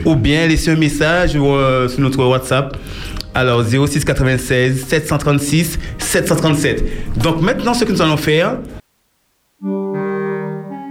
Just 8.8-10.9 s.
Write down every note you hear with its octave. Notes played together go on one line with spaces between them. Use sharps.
G3 D4
D#3
C#4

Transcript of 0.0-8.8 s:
ou bien laissez un message euh, sur notre WhatsApp. Alors, 06 96 736 737. Donc, maintenant, ce que nous allons faire,